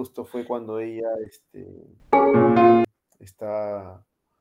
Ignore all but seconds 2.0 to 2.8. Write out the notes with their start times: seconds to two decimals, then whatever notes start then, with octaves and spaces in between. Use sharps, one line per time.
2.12 C#4 G#4 G#5
2.34 A#2
2.56 F4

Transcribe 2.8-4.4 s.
está